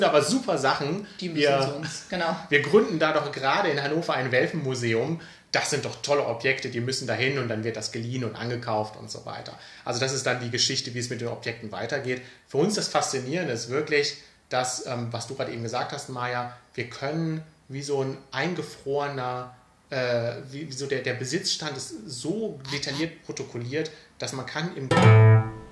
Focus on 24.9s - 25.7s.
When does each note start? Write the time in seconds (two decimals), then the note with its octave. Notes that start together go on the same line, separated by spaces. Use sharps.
24.91 E3
24.97 F#3
25.02 A2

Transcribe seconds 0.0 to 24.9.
aber super Sachen. Die müssen wir, zu uns, genau. Wir gründen da doch gerade in Hannover ein Welfenmuseum. Das sind doch tolle Objekte, die müssen dahin und dann wird das geliehen und angekauft und so weiter. Also das ist dann die Geschichte, wie es mit den Objekten weitergeht. Für uns das Faszinierende ist wirklich, dass, ähm, was du gerade eben gesagt hast, Maja, wir können wie so ein eingefrorener äh, wie, wie, so der, der Besitzstand ist so detailliert protokolliert, dass man kann im